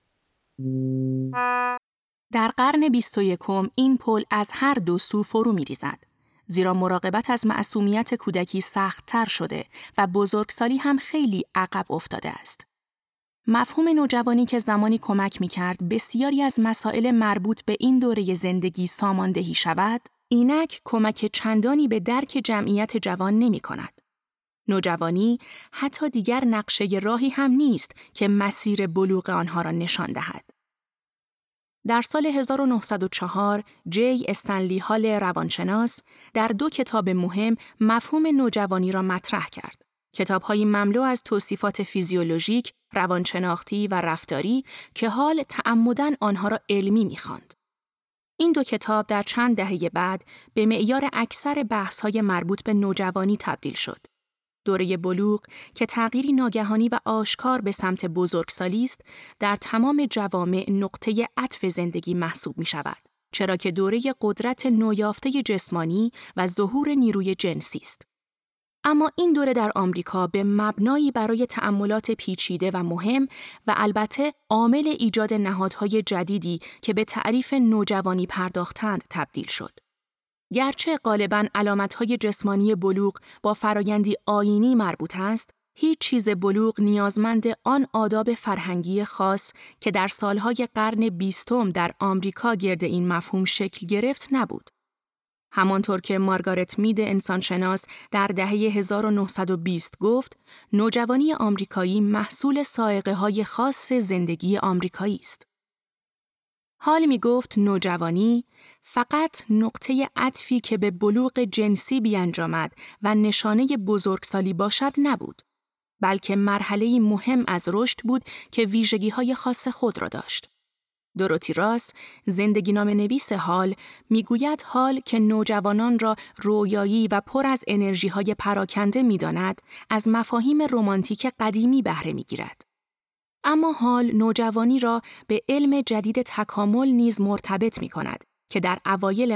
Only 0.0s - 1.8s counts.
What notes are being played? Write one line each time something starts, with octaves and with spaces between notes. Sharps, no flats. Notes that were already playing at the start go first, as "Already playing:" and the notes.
C3
B3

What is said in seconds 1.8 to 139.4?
در قرن 21 این پل از هر دو سو فرو می ریزد. زیرا مراقبت از معصومیت کودکی سختتر شده و بزرگسالی هم خیلی عقب افتاده است. مفهوم نوجوانی که زمانی کمک می کرد بسیاری از مسائل مربوط به این دوره زندگی ساماندهی شود، اینک کمک چندانی به درک جمعیت جوان نمی کند. نوجوانی حتی دیگر نقشه راهی هم نیست که مسیر بلوغ آنها را نشان دهد. در سال 1904 جی استنلی هال روانشناس در دو کتاب مهم مفهوم نوجوانی را مطرح کرد. کتابهایی مملو از توصیفات فیزیولوژیک، روانشناختی و رفتاری که حال تعمدن آنها را علمی می‌خواند. این دو کتاب در چند دهه بعد به معیار اکثر بحث‌های مربوط به نوجوانی تبدیل شد. دوره بلوغ که تغییری ناگهانی و آشکار به سمت بزرگسالی است در تمام جوامع نقطه عطف زندگی محسوب می شود چرا که دوره قدرت نویافته جسمانی و ظهور نیروی جنسی است اما این دوره در آمریکا به مبنایی برای تأملات پیچیده و مهم و البته عامل ایجاد نهادهای جدیدی که به تعریف نوجوانی پرداختند تبدیل شد. گرچه غالبا علامتهای جسمانی بلوغ با فرایندی آینی مربوط است، هیچ چیز بلوغ نیازمند آن آداب فرهنگی خاص که در سالهای قرن بیستم در آمریکا گرد این مفهوم شکل گرفت نبود. همانطور که مارگارت مید انسانشناس در دهه 1920 گفت، نوجوانی آمریکایی محصول سائقه های خاص زندگی آمریکایی است. حال می گفت نوجوانی فقط نقطه عطفی که به بلوغ جنسی بیانجامد و نشانه بزرگسالی باشد نبود. بلکه مرحله مهم از رشد بود که ویژگی های خاص خود را داشت. دروتی راس، زندگی نام نویس حال، می‌گوید حال که نوجوانان را رویایی و پر از انرژی های پراکنده می داند، از مفاهیم رومانتیک قدیمی بهره می گیرد. اما حال نوجوانی را به علم جدید تکامل نیز مرتبط می کند که در اوایل